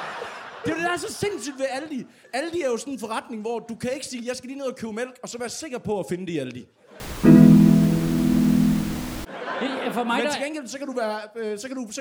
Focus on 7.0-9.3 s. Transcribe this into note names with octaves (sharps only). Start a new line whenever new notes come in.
D#3 E3 G#3 B3 D#4 E4